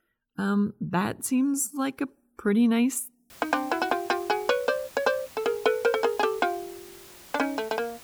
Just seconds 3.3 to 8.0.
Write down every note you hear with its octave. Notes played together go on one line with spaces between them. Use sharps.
D#4
C4 D4
E4 F#4
F#4
F4 G4
F4 G4
F#4 G#4
B4 C#5
C5 D5
C#5
C5 D5
A4
G#4 A#4
A4 B4
A#4 C5
A4
G#4 A#4
G#4
G4 A4
F4 G4
D4
C#4 D#4
A3
A3
A#3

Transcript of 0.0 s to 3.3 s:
Um, that seems like a pretty nice